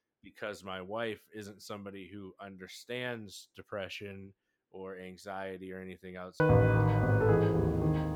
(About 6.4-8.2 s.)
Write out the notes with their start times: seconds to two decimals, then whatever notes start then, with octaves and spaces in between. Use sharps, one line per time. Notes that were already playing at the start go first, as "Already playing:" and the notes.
Already playing: D#3 B4
6.49 A1
6.76 D#3
7.02 G#1
7.21 A4
7.29 E3 G#4
7.55 D#2
7.82 D#3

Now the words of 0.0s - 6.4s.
because my wife isn't somebody who understands depression or anxiety or anything else.